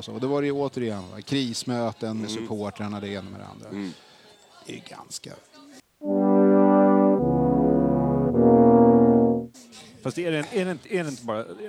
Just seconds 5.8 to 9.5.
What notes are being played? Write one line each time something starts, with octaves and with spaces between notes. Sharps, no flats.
G3 B3 D4
C#2 C#3 E3 B3
E2 B2 A#3 C#4